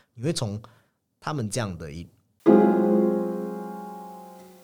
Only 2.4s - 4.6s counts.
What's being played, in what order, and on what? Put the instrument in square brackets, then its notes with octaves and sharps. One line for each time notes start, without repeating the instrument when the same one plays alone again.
[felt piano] F#3 G#3 C4 F4 G#4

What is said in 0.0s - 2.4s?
你会从他们这样的一